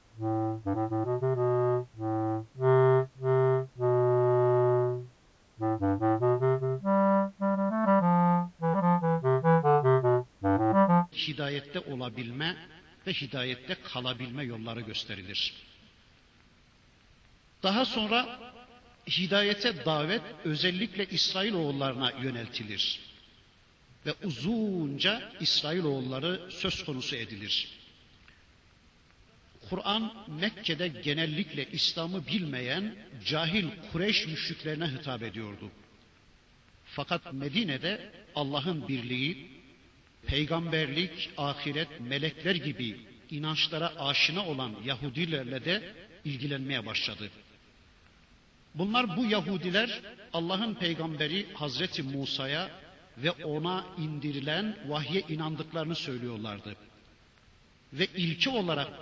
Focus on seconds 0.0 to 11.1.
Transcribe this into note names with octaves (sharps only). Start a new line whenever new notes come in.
A2
G2
A2
A2
B2
C3
B2
A2
C3
C3
B2
A2
G2
A2
B2
C3
C3
G3
G3
G3
A3
G3
F3
E3
G3
F3
E3
C3
E3
D3
C3
B2
G2
A2
G3
F3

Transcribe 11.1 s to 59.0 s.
hidayette olabilme ve hidayette kalabilme yolları gösterilir. Daha sonra hidayete davet özellikle İsrailoğullarına yöneltilir. Ve uzunca İsrailoğulları söz konusu edilir. Kur'an Mekke'de genellikle İslam'ı bilmeyen cahil Kureyş müşriklerine hitap ediyordu. Fakat Medine'de Allah'ın birliği, peygamberlik, ahiret, melekler gibi inançlara aşina olan Yahudilerle de ilgilenmeye başladı. Bunlar bu Yahudiler Allah'ın peygamberi Hazreti Musa'ya ve ona indirilen vahye inandıklarını söylüyorlardı. Ve ilki olarak